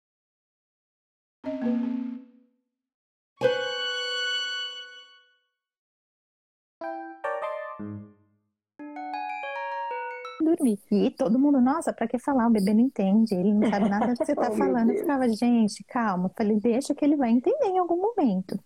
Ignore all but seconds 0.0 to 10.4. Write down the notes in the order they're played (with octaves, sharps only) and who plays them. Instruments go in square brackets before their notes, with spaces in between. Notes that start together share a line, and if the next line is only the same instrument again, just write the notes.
[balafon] C4 C#4 D#5
A#3 C4 B4
C4
[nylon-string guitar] B4 C5 G#5 [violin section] C#6 F#6
[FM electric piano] E4 G5
A#4 C#5 D5 G5 A5 A#5
D5 D#5 A5 C6 D6
G#2
[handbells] D4
F#5
G#5
D7
C#5
A#5
A#5
B4
C#7
E6